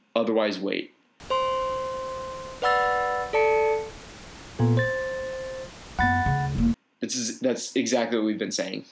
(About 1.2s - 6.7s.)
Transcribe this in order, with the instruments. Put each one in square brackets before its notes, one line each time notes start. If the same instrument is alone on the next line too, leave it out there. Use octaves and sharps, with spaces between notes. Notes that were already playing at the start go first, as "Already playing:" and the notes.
[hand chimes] C5 C6
B4 D5 F#5 B5 E6 A6
A4 D5 A5 C#7
[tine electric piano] A#2 B3 A4
C5 A6
[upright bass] F#2 B3 [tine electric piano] F#5 B5 A6
[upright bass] D2 C#3
E1 A#3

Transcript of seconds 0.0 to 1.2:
Otherwise, wait.